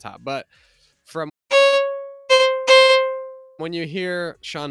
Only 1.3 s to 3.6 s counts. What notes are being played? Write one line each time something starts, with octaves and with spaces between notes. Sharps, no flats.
C#5
C5
C5